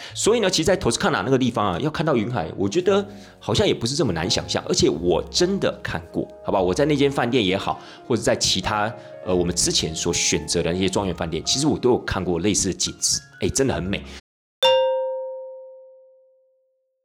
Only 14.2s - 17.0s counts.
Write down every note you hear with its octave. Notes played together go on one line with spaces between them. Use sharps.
C5 A#5